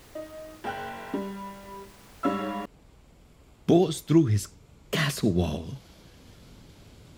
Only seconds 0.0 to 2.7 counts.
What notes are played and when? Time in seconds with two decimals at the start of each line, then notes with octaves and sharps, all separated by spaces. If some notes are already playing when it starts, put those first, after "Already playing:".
0.15 D#4
0.64 F#1 G5 F#6
1.13 G3
2.23 G#2 G3 C#5 F5 E6